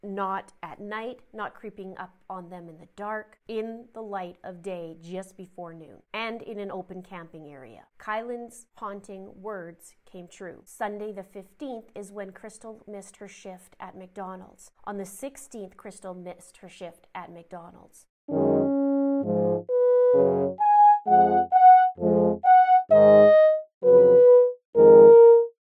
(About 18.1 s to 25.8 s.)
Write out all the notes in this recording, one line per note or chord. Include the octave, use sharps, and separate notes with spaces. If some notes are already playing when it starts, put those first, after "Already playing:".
F#2 D#3 G#3 C#4
G#2 F3 G#3
B4
F#2 C#3 F#3
G#5
F2 F3 G#3 F#5
F#5
F2 F3 G#3
F#5
G#2 D#3 G#3 D#5
F2 C#3 F#3 B4
F2 D#3 G#3 A#4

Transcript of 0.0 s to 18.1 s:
Not at night, not creeping up on them in the dark, in the light of day just before noon, and in an open camping area. Kylen's haunting words came true. Sunday the 15th is when Crystal missed her shift at McDonald's. On the 16th, Crystal missed her shift at McDonald's.